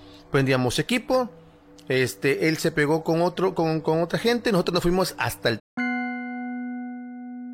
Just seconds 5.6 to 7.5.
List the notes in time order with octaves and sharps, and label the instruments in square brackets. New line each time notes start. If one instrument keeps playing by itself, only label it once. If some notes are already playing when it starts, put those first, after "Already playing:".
[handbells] B3 F#6 C7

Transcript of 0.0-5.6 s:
prendíamos equipo, este, él se pegó con otro, con, con otra gente, nosotros nos fuimos hasta el